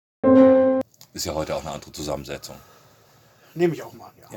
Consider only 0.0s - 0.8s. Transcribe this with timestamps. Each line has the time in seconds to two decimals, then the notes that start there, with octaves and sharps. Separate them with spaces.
0.24 C4